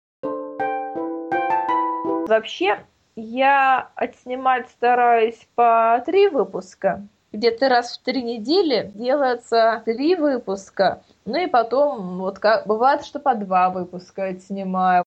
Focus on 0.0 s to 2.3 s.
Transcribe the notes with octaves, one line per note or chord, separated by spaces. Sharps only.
D4 A4 C5
D4 A4 C5 G5
E4 B4
F4 C5 G5
A5
E4 B4 B5
E4 G4 B4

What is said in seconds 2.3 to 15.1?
Вообще, я отснимать стараюсь по три выпуска где-то раз в три недели делается три выпуска. Ну и потом, вот как бывает, что по два выпуска снимаю.